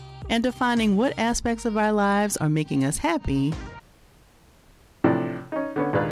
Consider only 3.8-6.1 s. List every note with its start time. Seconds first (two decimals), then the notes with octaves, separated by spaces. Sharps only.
5.04 A2 C3 E3 F3 A3 D4
5.52 C#4 D#4
5.76 D3 B3 C#4
5.93 D#2 A#2 G#3 D4 B4 F5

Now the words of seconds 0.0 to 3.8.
and defining what aspects of our lives are making us happy